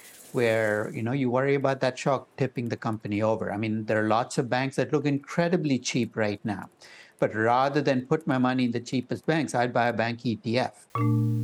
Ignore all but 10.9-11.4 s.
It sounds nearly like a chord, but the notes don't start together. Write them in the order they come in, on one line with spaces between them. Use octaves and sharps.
A#2 D4 A3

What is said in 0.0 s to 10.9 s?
where you know you worry about that shock tipping the company over. I mean, there are lots of banks that look incredibly cheap right now. But rather than put my money in the cheapest banks, I'd buy a bank ETF